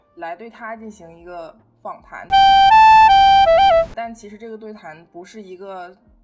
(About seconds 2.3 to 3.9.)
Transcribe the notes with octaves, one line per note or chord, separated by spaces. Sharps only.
G5
A5
G5
E5
G5
E5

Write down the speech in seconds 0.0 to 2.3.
来对他进行一个访谈。